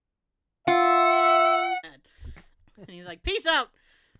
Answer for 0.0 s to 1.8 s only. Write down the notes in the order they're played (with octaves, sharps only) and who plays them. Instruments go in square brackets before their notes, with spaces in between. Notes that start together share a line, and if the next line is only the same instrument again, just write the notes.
[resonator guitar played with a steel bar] F4 [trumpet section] E5 [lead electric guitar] F#5